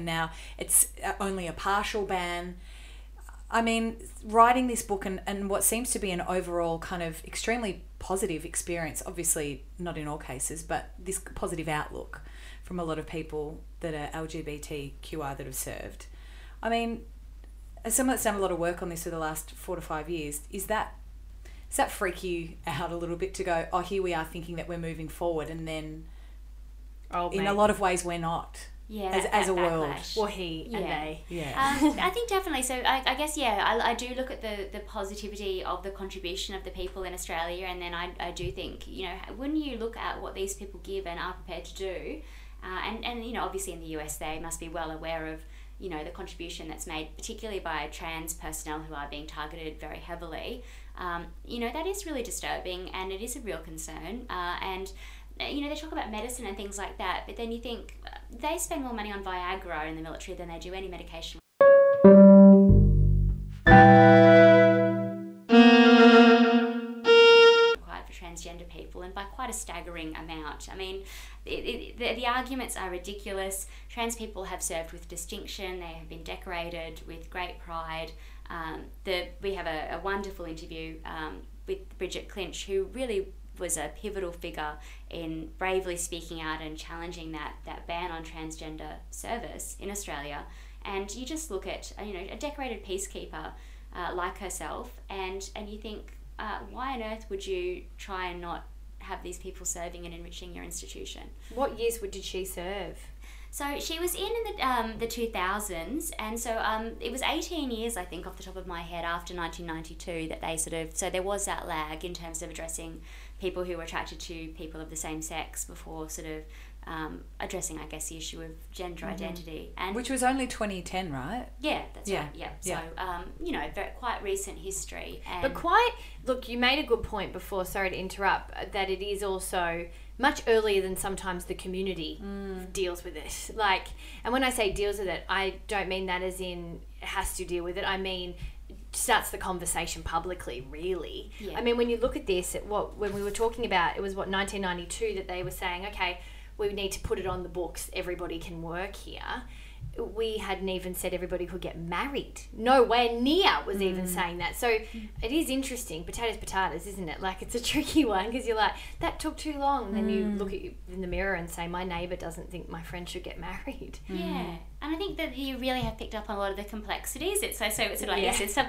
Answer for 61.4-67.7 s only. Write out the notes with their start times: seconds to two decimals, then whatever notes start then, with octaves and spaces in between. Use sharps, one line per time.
61.61 C#5
62.04 G3
62.69 G1
63.67 A#2 G3 E4 G4 B4 A6
65.51 A#3 B3
67.06 A#4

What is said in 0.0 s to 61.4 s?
now it's uh, only a partial ban. I mean, writing this book and, and what seems to be an overall kind of extremely positive experience, obviously not in all cases, but this positive outlook from a lot of people that are LGBTQI that have served. I mean, as someone that's done a lot of work on this for the last four to five years, is that does that freak you out a little bit to go, oh, here we are thinking that we're moving forward, and then Oh, in mate. a lot of ways we're not. Yeah As- that- as that a world. backlash. Or he and Yeah. they. Yeah. um, I think definitely. So I, I guess yeah, I, I do look at the the positivity of the contribution of the people in Australia, and then I, I do think you know when you look at what these people give and are prepared to do, uh, and and you know obviously in the US they must be well aware of you know the contribution that's made particularly by trans personnel who are being targeted very heavily. Um, you know that is really disturbing, and it is a real concern, uh, and you know, they talk about medicine and things like that, but then you think uh, they spend more money on Viagra in the military than they do any medication